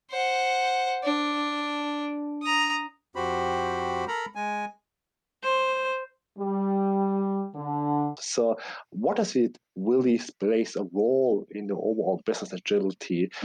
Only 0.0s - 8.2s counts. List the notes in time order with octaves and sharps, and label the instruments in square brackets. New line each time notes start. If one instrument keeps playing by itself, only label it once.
[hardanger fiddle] C5 F#5
D4
A#5 D#6
[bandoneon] F2 F#4 G4 C5 B5
A4 A#4 A#5 B5
G#3 G#5
[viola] C5
[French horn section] G3
D3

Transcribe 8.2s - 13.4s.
So, what does it really plays a role in the overall business agility